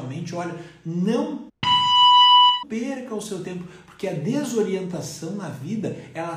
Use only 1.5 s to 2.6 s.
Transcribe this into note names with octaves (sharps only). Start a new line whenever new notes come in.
B5